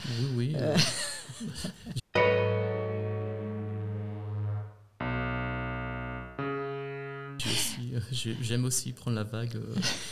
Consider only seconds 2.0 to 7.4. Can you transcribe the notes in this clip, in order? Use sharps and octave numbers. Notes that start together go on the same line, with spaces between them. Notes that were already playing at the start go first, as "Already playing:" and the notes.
G#2 F#3 A4 B4 C#5 D#5
B1
C#3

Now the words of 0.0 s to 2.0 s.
Oui, oui. Euh.